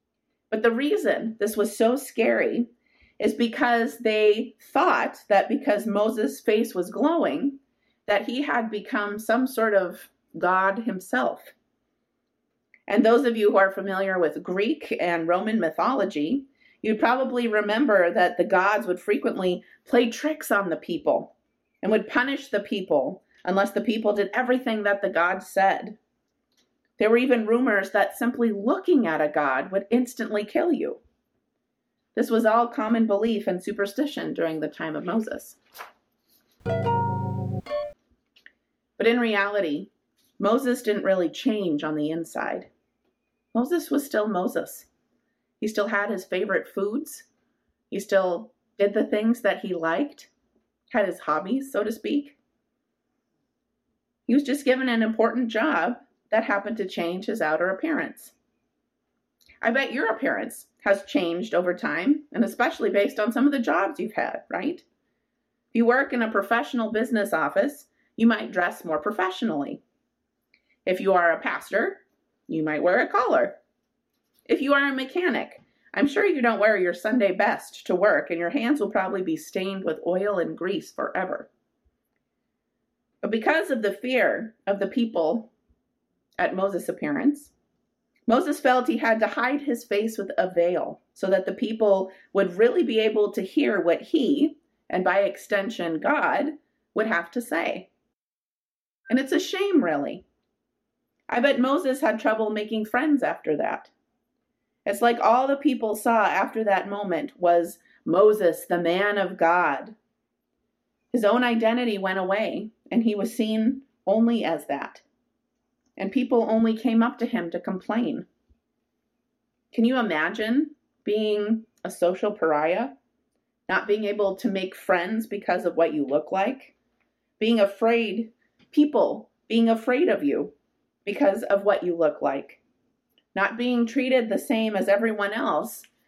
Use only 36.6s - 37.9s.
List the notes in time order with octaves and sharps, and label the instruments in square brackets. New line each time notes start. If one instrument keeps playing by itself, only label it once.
[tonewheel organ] G#2 C3 F#3 [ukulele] A#4 E5
[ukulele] A#4 A#5
[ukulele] D5 F5 [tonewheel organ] C#6